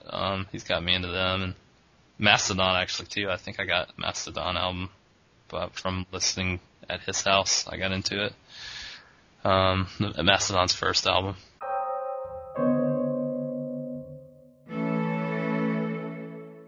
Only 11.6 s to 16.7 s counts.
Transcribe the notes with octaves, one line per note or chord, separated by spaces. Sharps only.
C5 C#5 G5 A#5 D#6 E6
D3 B3 C5 C#5 D#5
E3 A3 C#4 A4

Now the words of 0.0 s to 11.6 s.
Um, he's got me into them, and Mastodon actually too. I think I got Mastodon album, but from listening at his house, I got into it. Um, Mastodon's first album.